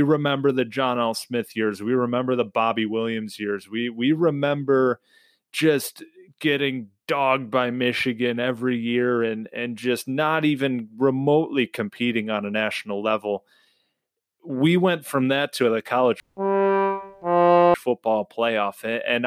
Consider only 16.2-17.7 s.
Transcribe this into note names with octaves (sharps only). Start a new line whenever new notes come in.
G3
F3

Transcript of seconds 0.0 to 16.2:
remember the John L. Smith years, we remember the Bobby Williams years, we we remember just getting dogged by Michigan every year and and just not even remotely competing on a national level. We went from that to the college